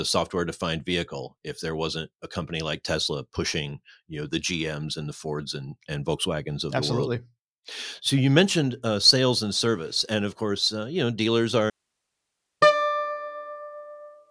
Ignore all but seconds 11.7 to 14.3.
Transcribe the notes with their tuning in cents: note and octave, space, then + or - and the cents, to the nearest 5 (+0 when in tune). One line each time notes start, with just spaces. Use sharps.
D5 +15